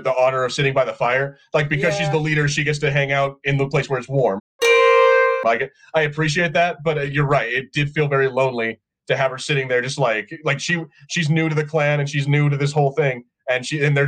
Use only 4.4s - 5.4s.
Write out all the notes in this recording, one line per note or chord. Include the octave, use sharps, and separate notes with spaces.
A#4 C5 D5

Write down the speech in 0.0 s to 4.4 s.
the honor of sitting by the fire. Like because yeah. she's the leader, she gets to hang out in the place where it's warm.